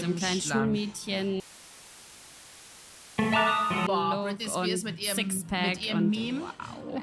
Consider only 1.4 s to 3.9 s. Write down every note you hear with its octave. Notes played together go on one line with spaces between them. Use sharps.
A3
E5 A5 A#5 D6 F#6
D#6
F3 F#3 G#3 A4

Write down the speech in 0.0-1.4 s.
im kleinen schlank. Schulmädchen.